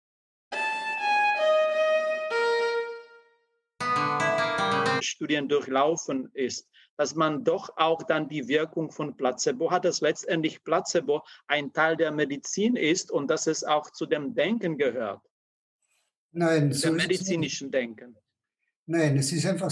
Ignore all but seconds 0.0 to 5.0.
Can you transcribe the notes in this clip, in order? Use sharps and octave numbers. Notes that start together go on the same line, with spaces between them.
A5
G#5
D#5
D#5
A#4
B3
D3
E4
A#3
G3
C#3
C4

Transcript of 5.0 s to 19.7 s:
Studien durchlaufen ist, dass man doch auch dann die Wirkung von Placebo hat, dass letztendlich Placebo ein Teil der Medizin ist und dass es auch zu dem Denken gehört. Nein, so dem medizinischen Denken. Nein, es ist einfach